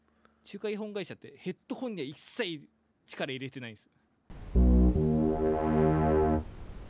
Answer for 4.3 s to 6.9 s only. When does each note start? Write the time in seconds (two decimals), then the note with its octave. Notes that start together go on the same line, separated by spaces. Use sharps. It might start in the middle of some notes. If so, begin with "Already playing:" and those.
4.55 B1
4.95 D#2